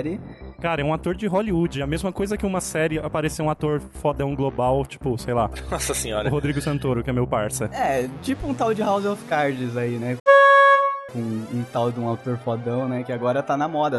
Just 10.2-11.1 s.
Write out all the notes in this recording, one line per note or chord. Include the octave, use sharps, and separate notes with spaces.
C#5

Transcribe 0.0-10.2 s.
série. Cara, é um ator de Hollywood. A mesma coisa que uma série aparecer um ator fodão global, tipo, sei lá, Nossa o senhora. Rodrigo Santoro, que é meu parça. É, tipo um tal de House of Cards aí, né?